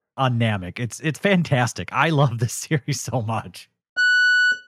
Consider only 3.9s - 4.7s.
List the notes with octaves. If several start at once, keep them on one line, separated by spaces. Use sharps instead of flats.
F#6